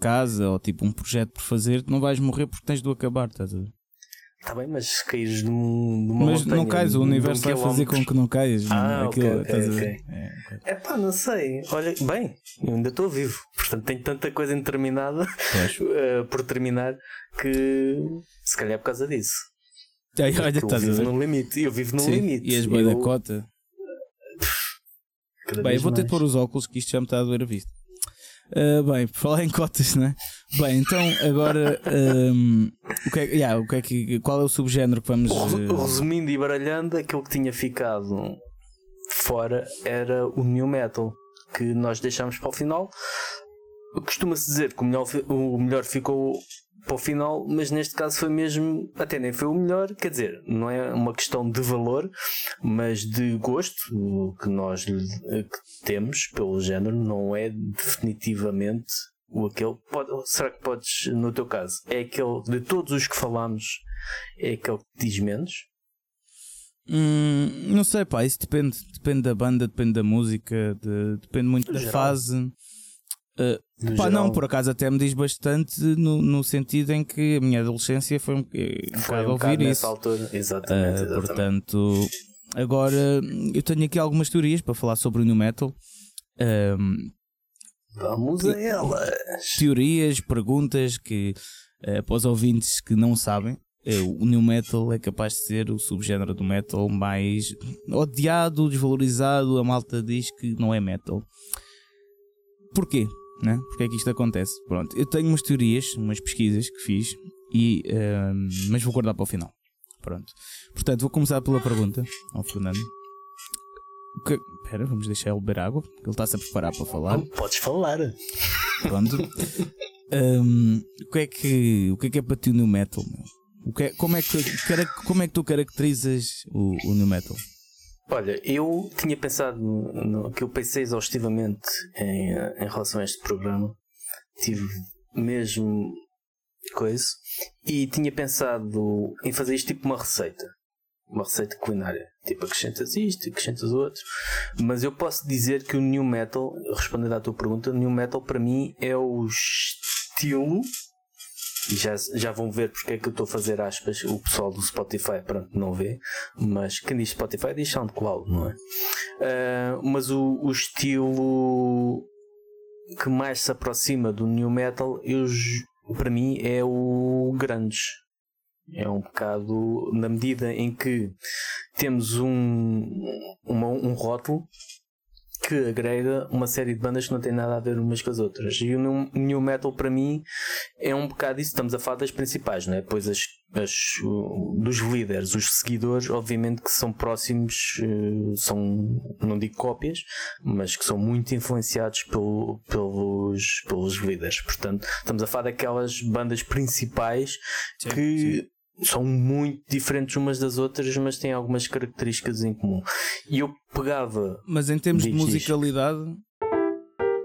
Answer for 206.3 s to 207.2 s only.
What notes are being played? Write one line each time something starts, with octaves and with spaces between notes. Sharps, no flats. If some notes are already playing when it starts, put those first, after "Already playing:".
A4
E4 G4
G4 A#4